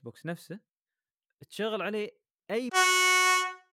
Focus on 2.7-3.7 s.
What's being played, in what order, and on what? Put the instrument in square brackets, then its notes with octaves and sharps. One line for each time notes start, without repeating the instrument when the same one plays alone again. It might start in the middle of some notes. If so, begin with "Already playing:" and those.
[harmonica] F#4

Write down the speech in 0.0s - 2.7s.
Xbox نفسه. تشغل عليه أي